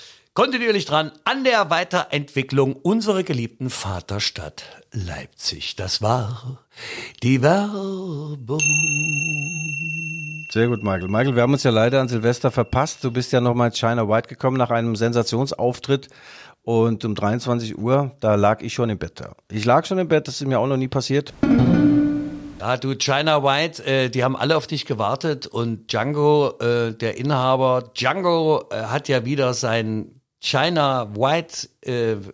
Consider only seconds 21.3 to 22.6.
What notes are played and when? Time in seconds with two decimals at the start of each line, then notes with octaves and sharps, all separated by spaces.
21.43 C#4
21.51 A#3
21.58 B2
21.66 F3
21.73 D4